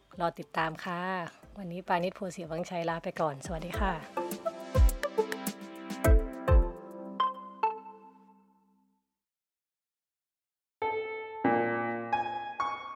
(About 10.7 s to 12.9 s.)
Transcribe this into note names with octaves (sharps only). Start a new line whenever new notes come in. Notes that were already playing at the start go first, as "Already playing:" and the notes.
A4
A#2
G#5
C#6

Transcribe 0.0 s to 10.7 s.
รอติดตามค่ะวันนี้ปานิชโพสีวังชัยลาไปก่อน สวัสดีค่ะ